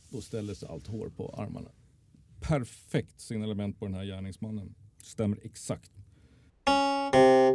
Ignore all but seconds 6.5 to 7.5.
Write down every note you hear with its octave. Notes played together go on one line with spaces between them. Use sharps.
C#4
C3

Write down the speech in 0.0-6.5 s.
då ställer sig allt hår på armarna. Perfekt signalement på den här gärningsmannen. Stämmer exakt.